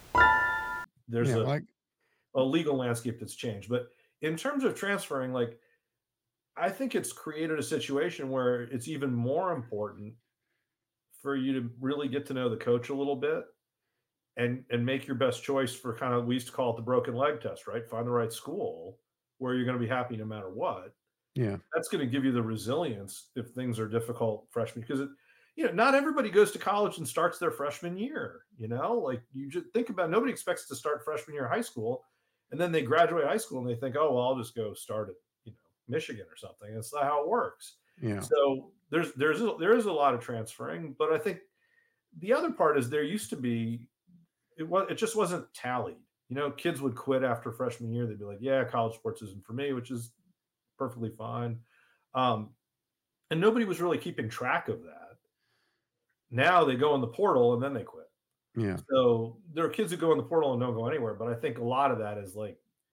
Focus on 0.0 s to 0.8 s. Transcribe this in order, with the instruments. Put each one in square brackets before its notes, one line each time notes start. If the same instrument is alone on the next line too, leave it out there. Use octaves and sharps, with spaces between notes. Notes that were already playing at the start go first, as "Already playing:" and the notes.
[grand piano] B5
F6
A6
A5